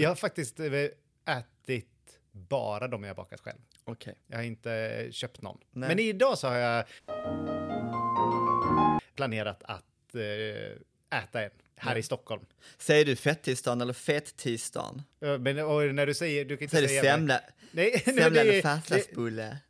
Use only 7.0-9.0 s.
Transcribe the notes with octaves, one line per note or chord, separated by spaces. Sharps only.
D#5
F#2 D#3 A#3 D#5
D#5
A#2 G#3 F5
C6
A#2 F3 G#3 A#5
C6
C#6
D#2 D#3 F#3 A#3 C6
G#5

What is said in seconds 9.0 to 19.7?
planerat att eh, äta en här i Stockholm. Säger du fettisdagen eller fettisdagen? Ja, Men och när du säger, du kan inte Säger du säga... semla? Nej, nej, men Semla eller fastlagsbulle?